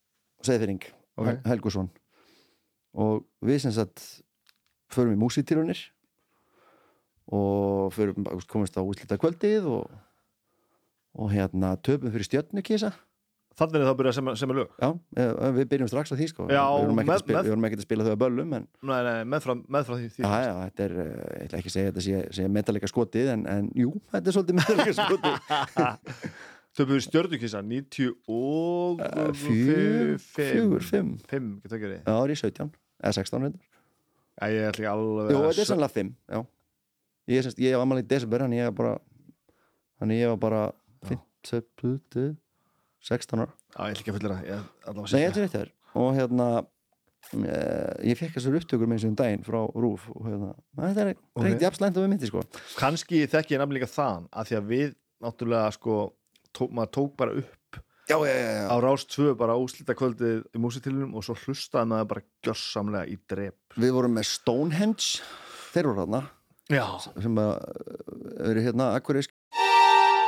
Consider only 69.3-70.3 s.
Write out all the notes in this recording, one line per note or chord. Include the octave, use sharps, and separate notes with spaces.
G4 A#4 A5 A#5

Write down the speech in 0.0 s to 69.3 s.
Seðfyrring, Ok. okay. Helgusson og við sem sagt förum í músitilunir og förum, komumst á útlita kvöldið og, og hérna töpum fyrir stjörnukísa Þannig er það að byrja sem, sem er lög Já, eh, við byrjum strax á því sko Já, við vorum ekkert með- að með- að spila þau að böllum en Nei, nei, meðfram, meðfram því, því. já, já, þetta er, eh, ég ætla ekki að segja þetta sé, sé metallega skotið en, en jú, þetta er svolítið metallega skotið Þau byrju stjörnukissa 90 og Eh, fjö- fjögur, fimm. 5, getur ekki verið Já, það er í 17, eða 16 reyndar. Já, ég ætla ekki alveg Jú, að þetta er sannlega 5, já. Ég, semst, ég var ammali í desember, hann ég var bara hann ég var bara 15, 16 ára Já, ég ætla ekki að fullera Nei, ég ætla þér. Og hérna e, ég fekk þessar upptökur með þessum daginn frá Rúf og hérna, þetta er Ok. reyndi jafnslænt og við myndi sko. Kanski þekki ég nefnilega þaðan að því að við náttúrulega sko tó, maður tók bara upp Já, já, já, já. á rás 2 bara úslita kvöldið í músitilunum og svo hlustaði maður bara gjössamlega í drep. Við vorum með Stonehenge þeir voru Já, sem að eru hérna